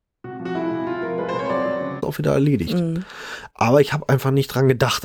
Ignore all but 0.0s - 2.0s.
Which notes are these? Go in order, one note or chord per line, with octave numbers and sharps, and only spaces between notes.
C3 F#4
F3
F#4
G#3 E4
C3
C3 F4
F3 A#4
G#3 B4
C5
C3
C#5
F#3 D5
F#3
C#3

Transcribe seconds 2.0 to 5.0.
auch wieder erledigt. Mhm. Aber ich habe einfach nicht dran gedacht.